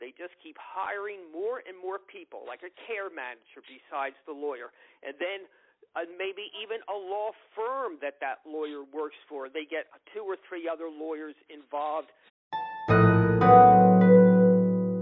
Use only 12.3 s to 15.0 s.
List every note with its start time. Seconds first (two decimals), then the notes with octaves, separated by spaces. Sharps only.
12.53 A5
12.88 A#1 A2 D#5 F#6
13.41 F#3 C4 B4 F#5 D#6
14.01 B4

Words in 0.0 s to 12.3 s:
They just keep hiring more and more people, like a care manager besides the lawyer. And then uh, maybe even a law firm that that lawyer works for. They get two or three other lawyers involved